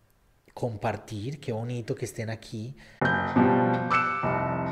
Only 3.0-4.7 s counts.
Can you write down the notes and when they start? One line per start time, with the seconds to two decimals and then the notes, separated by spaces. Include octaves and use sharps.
3.02 F#1 G6
3.36 B2 F3 G3
3.91 D6 E6 F#6 C#7 E7
4.23 F1 C2